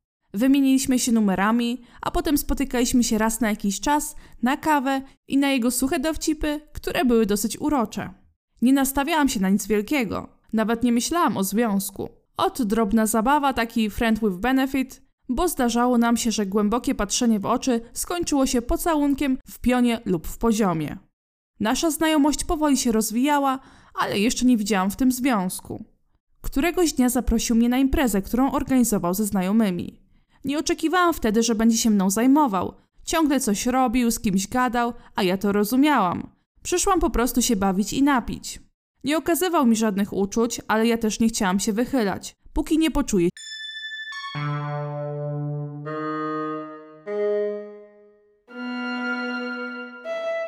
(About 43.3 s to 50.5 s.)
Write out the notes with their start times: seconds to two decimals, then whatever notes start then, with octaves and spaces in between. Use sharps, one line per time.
43.37 A6
44.12 C#6
44.35 D3
45.86 D#3
47.07 G#3
48.52 B3 F6
50.05 E5